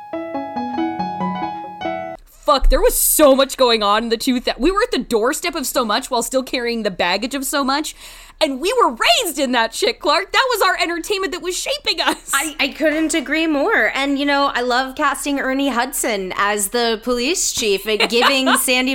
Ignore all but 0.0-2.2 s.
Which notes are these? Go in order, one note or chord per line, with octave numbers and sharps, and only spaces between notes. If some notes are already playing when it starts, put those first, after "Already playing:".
Already playing: G#5
E4 E5
C#4 G#5
B3 G#5
G#5
E4 F#5
F#3 G#5
F#3 B5
F#5
E4 G#5
F#3
F#5
E4 E5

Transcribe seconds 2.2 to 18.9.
fuck, there was so much going on in the two. Th- we were at the doorstep of so much while still carrying the baggage of so much. And we were raised in that shit, Clarke. That was our entertainment that was shaping us. I, I couldn't agree more. And, you know, I love casting Ernie Hudson as the police chief and giving Sandy